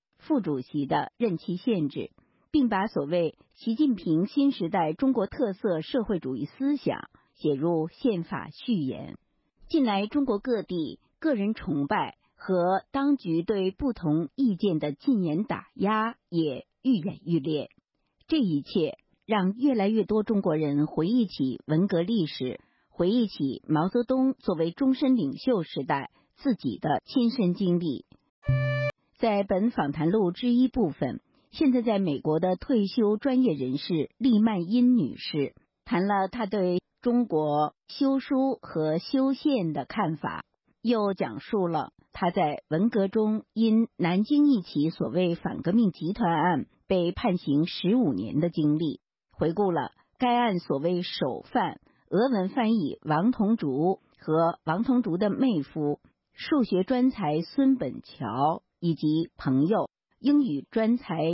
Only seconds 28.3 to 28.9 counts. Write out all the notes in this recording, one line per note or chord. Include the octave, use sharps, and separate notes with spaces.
C3 D5